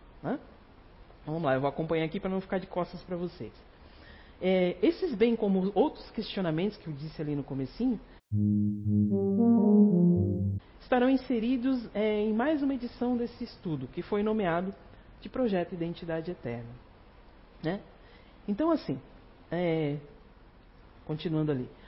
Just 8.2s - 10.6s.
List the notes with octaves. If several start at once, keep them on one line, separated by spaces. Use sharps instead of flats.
G#2
G#2
G3
A#3
G3
G#3
F3
G2